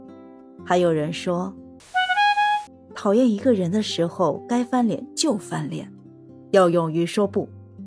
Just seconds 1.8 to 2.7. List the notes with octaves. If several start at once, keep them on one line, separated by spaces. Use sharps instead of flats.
F#5
F#5
G#5
G#5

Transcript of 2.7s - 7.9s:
讨厌一个人的时候，该翻脸就翻脸，要勇于说不，